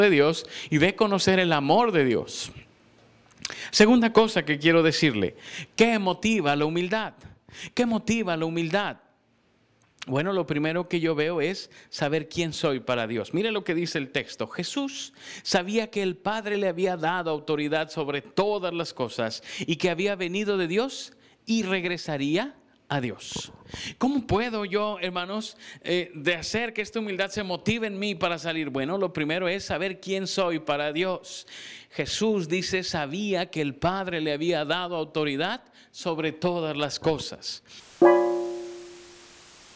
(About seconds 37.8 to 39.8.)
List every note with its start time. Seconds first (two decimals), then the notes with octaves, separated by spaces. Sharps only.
38.02 F4 C#5 D5 G#5 B5